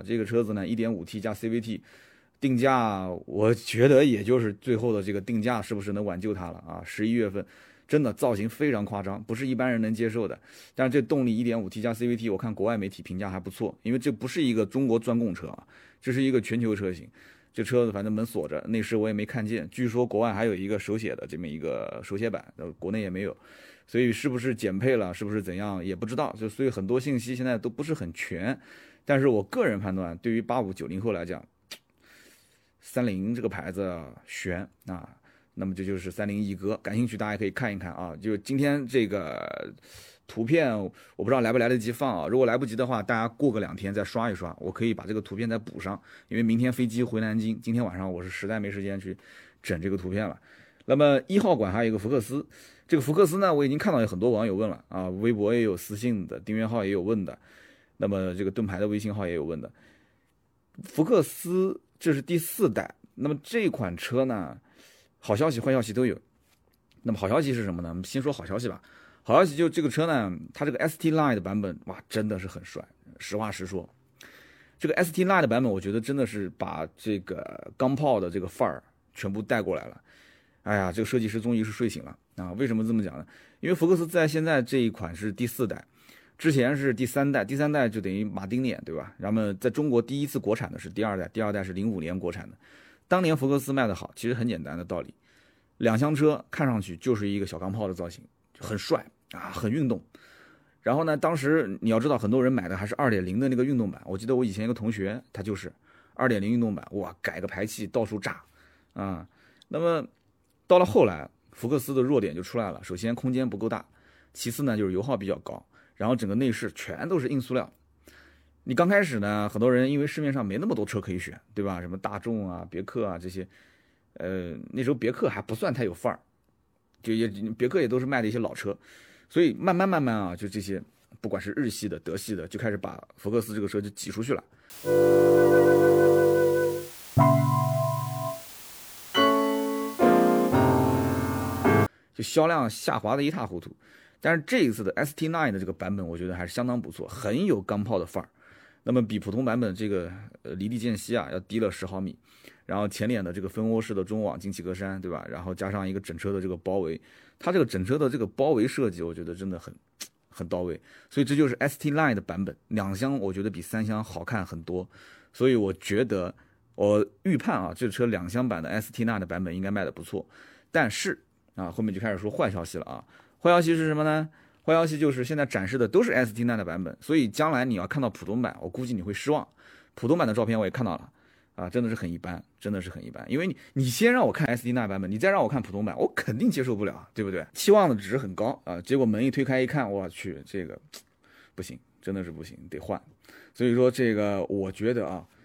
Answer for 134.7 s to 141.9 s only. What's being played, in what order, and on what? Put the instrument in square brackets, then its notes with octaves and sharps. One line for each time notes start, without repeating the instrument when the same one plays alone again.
[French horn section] G2 D3 F4 [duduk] B4
[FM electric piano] A#2 C#3 E5 F#5 B5 C6
[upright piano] A3 C#4 C#6 F#6 B6 F#7
F3 G#3 A#3 C4 D4 F4
F#1 A2 C3 D#4 A#5
G#2 C3 E3 G#3 A3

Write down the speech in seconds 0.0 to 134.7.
这个车子呢，1.5T 加 CVT，定价我觉得也就是最后的这个定价是不是能挽救它了啊？十一月份真的造型非常夸张，不是一般人能接受的。但是这动力 1.5T 加 CVT，我看国外媒体评价还不错，因为这不是一个中国专供车啊，这是一个全球车型。这车子反正门锁着，内饰我也没看见。据说国外还有一个手写的这么一个手写版，呃，国内也没有，所以是不是减配了，是不是怎样也不知道。就所以很多信息现在都不是很全。但是我个人判断，对于八五九零后来讲，三菱这个牌子悬啊。那么这就是三菱一哥，感兴趣大家可以看一看啊。就今天这个图片，我不知道来不来得及放啊。如果来不及的话，大家过个两天再刷一刷，我可以把这个图片再补上。因为明天飞机回南京，今天晚上我是实在没时间去整这个图片了。那么一号馆还有一个福克斯，这个福克斯呢，我已经看到有很多网友问了啊，微博也有私信的，订阅号也有问的，那么这个盾牌的微信号也有问的。福克斯这是第四代，那么这款车呢？好消息、坏消息都有。那么好消息是什么呢？我们先说好消息吧。好消息就这个车呢，它这个 ST Line 的版本，哇，真的是很帅。实话实说，这个 ST Line 的版本，我觉得真的是把这个钢炮的这个范儿 全部带过来了。哎呀，这个设计师终于是睡醒了啊！为什么这么讲呢？因为福克斯在现在这一款是第四代，之前是第三代，第三代就等于马丁脸，对吧？然后在中国第一次国产的是第二代，第二代是零五年国产的。当年福克斯卖的好，其实很简单的道理，两厢车看上去就是一个小钢炮的造型，很帅啊，很运动。然后呢，当时你要知道，很多人买的还是二点零的那个运动版。我记得我以前一个同学，他就是二点零运动版，哇，改个排气到处炸啊。那么到了后来，福克斯的弱点就出来了，首先空间不够大，其次呢就是油耗比较高，然后整个内饰全都是硬塑料。你刚开始呢，很多人因为市面上没那么多车可以选，对吧？什么大众啊、别克啊这些，呃，那时候别克还不算太有范儿，就也别克也都是卖的一些老车，所以慢慢慢慢啊，就这些不管是日系的、德系的，就开始把福克斯这个车就挤出去了，